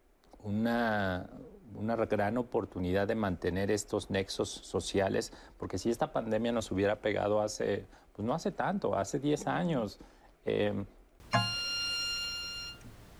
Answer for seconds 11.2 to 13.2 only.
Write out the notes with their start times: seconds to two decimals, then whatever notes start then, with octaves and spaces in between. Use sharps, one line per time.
11.33 F5 G#5 C6 F6